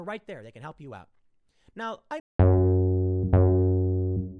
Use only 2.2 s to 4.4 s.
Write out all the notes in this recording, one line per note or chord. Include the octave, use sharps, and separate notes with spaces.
F#2
F#2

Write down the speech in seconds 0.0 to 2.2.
right there. They can help you out. Now, I